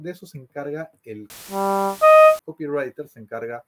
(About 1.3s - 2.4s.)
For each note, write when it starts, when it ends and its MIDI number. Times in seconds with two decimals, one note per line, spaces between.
1.51 1.90 55
2.02 2.30 75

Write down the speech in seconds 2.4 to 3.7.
copywriter, se encarga